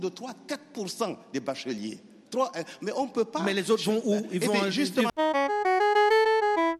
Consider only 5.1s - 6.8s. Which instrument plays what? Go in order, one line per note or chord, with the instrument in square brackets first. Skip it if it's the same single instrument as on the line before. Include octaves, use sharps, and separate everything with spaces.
[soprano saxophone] D#4
C#4
G#4
F#4
G#4
G#4
A4
A4
G#4
E4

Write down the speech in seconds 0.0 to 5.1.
de 3-4% des bacheliers. Trois, euh, mais on peut pas. Mais les autres vont où? Ils Eh vont bien, en- justement,